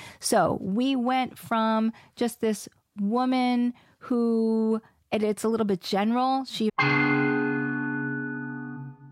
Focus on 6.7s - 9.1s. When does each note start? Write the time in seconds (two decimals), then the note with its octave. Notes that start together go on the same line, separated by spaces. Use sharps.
6.78 C#3 B3 D4 G#4 G5 C6